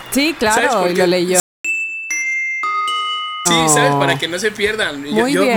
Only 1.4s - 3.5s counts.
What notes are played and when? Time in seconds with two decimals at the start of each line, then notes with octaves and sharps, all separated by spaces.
1.65 E7
2.11 C7
2.63 D#6
2.88 F#7